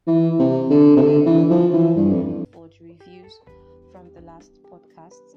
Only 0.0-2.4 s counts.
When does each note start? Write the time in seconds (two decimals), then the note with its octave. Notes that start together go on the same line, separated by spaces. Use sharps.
0.07 E3
0.39 C3
0.70 D3
0.96 C3
1.02 D3
1.26 E3
1.50 F3
1.74 E3
1.96 G2
2.12 F2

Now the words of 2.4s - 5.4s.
for the reviews from the last podcast.